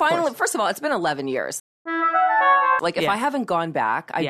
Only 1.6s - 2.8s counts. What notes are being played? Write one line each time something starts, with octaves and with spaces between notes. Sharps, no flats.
E4
E5
F#5
A5
C#5
C5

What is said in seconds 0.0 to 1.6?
Finally, course. first of all, it's been 11 years.